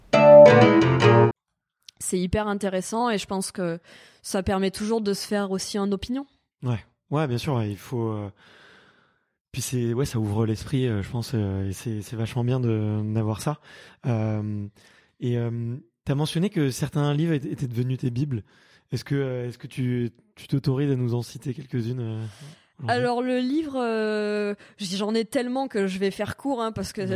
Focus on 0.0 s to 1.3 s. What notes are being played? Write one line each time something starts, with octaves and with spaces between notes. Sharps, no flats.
D2 D4 E5
A#2 D3 B3
G#3 E4
F2 C3
G2 A#2 G#4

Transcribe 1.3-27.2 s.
c'est hyper intéressant et je pense que ça permet toujours de se faire aussi en opinion. Ouais, ouais, bien sûr, il faut. Euh, puis c'est ouais, ça ouvre l'esprit, euh, je pense, euh, et c'est c'est vachement bien de d'avoir ça. et t'as mentionné que certains livres étaient devenus tes bibles. Est-ce que est-ce que tu tu t'autorises à nous en citer quelques-unes alors le livre, euh, j'en ai tellement que je vais faire court hein, parce que